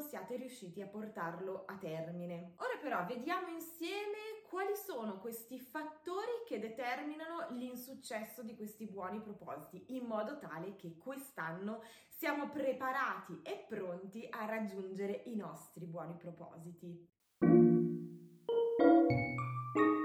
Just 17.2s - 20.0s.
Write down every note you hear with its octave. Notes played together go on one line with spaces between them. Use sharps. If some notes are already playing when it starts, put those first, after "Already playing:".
E3 F3 A#3 D4 F4
A#4
D4 E4 B4 C#5 F5
B2 C#7
D6
D#4 G#4 C#6 D#6 A#6